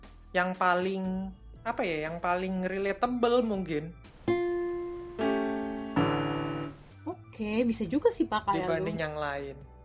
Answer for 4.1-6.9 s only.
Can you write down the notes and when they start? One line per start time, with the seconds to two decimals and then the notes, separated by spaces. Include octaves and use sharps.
4.28 F4
5.19 A3 C#4 G4
5.96 A1 D3 E3